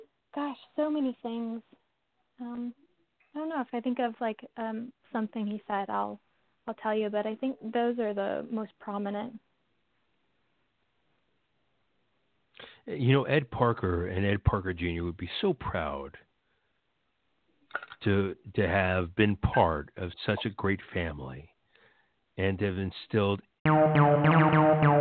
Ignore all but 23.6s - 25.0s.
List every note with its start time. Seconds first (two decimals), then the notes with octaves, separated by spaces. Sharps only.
23.65 D#3
23.95 D3
24.24 D#3
24.31 E3
24.38 D#3
24.53 D#3
24.82 D3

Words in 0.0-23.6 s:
gosh, so many things. Um, I don't know if I think of like um, something he said, I'll I'll tell you. But I think those are the most prominent. You know, Ed Parker and Ed Parker Jr. would be so proud to to have been part of such a great family and to have instilled